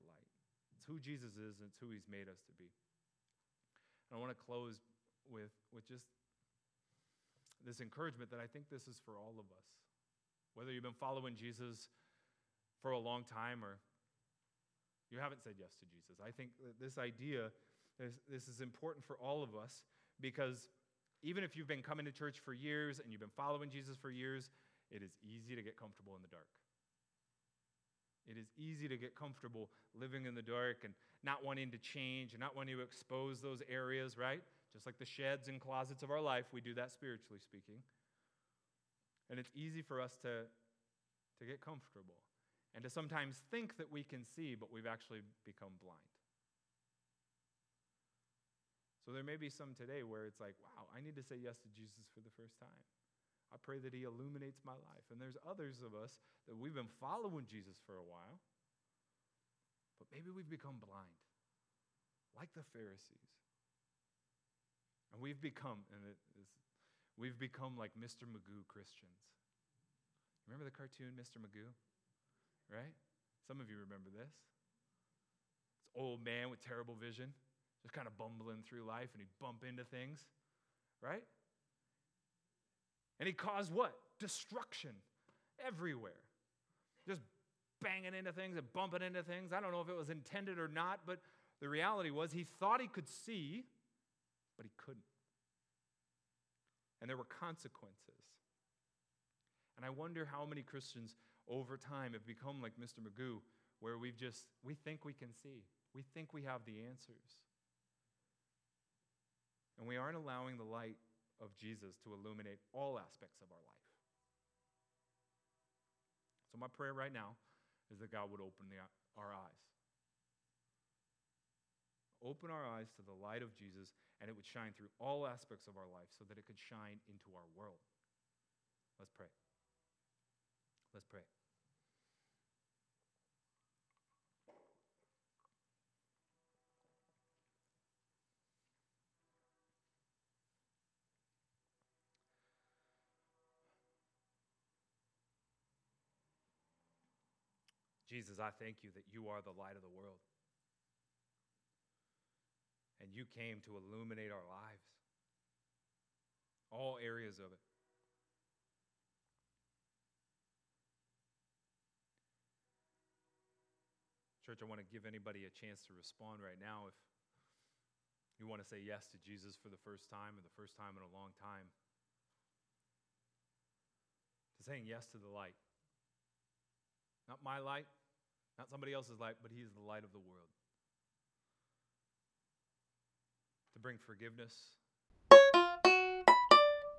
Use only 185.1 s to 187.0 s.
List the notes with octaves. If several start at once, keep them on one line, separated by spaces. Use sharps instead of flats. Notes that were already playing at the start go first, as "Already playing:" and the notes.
C#5
F4
F#4
B5
D5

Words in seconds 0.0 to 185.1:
light. It's who Jesus is, and it's who he's made us to be. And I want to close with, with just this encouragement that I think this is for all of us. Whether you've been following Jesus for a long time or you haven't said yes to Jesus, I think this idea, this, this is important for all of us because even if you've been coming to church for years and you've been following Jesus for years, it is easy to get comfortable in the dark. It is easy to get comfortable living in the dark and not wanting to change and not wanting to expose those areas, right? Just like the sheds and closets of our life, we do that spiritually speaking. And it's easy for us to, to get comfortable and to sometimes think that we can see, but we've actually become blind. So there may be some today where it's like, wow, I need to say yes to Jesus for the first time. I pray that He illuminates my life. And there's others of us that we've been following Jesus for a while, But maybe we've become blind, like the Pharisees. And we've become, and it is, we've become like Mr. Magoo Christians. Remember the cartoon, Mr. Magoo? Right? Some of you remember this. It's old man with terrible vision, just kind of bumbling through life, and he'd bump into things, right? And he caused what? Destruction everywhere. Just banging into things and bumping into things. I don't know if it was intended or not, but the reality was he thought he could see, but he couldn't. And there were consequences. And I wonder how many Christians over time have become like Mr. Magoo, where we've just, we think we can see, we think we have the answers. And we aren't allowing the light of Jesus to illuminate all aspects of our life. So, my prayer right now is that God would open the, our eyes. Open our eyes to the light of Jesus, and it would shine through all aspects of our life so that it could shine into our world. Let's pray. Let's pray. Jesus, I thank you that you are the light of the world. And you came to illuminate our lives, all areas of it. Church, I want to give anybody a chance to respond right now if you want to say yes to Jesus for the first time or the first time in a long time. To saying yes to the light. Not my light, not somebody else's light, but He is the light of the world. To bring forgiveness